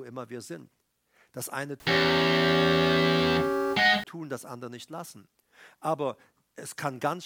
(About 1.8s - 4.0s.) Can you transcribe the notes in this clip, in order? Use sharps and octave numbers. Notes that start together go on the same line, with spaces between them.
E2 C#4 G4
G#3 D#5 F#5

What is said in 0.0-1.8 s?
immer wir sind. Das eine